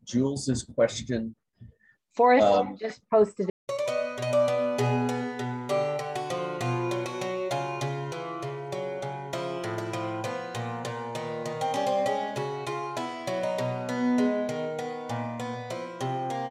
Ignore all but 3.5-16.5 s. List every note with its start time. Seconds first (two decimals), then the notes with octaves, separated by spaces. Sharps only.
3.69 C#5
3.79 D5
3.88 B3 D#5
4.18 B2 D#5
4.33 D5
4.48 B3
4.78 B2 G#4
5.09 B3
5.39 B2
5.69 D3 G4
5.99 D3
6.15 F#4
6.30 F3
6.61 B2 F4
6.91 F#3
7.06 F#4
7.21 F#3
7.51 C#3 F4
7.81 C#3
8.12 E3
8.42 C#3
8.72 F#3
9.02 C#3
9.33 F3 E4
9.64 A2
9.78 E4
9.93 F3
10.24 F3 B3
10.55 A#2
10.85 A#2
11.15 D#3 B3
11.46 D#3
11.61 C4
11.74 G3 C#4
11.87 C4
12.06 G#3 C#4
12.36 C#3 F#4
12.67 C#3 F4
12.97 B3 E4
13.27 F#3
13.43 D#4
13.58 B2
13.89 B3
14.18 G#3
14.49 D#3
14.79 B3
15.09 A#2
15.40 B3
15.70 F3 E4
16.01 C3
16.30 A#3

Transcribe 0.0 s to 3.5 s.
Jules's question. Forrest um, just posted